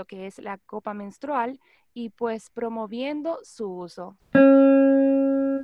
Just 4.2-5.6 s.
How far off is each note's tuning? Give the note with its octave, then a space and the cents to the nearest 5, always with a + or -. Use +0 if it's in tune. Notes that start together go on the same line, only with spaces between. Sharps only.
C#4 -30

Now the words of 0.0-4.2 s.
que es la copa menstrual y pues promoviendo su uso. O